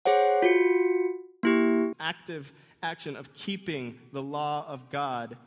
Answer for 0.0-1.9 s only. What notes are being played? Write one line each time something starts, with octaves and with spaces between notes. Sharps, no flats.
G#4 C5 C#5 F#5
F4 F#4 C#7
A#3 E4 G4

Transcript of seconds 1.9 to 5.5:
active action of keeping the law of God